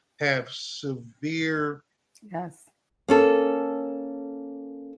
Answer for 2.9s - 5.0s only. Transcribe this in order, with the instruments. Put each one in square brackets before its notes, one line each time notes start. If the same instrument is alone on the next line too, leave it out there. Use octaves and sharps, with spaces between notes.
[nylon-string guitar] A#3 C#4 A4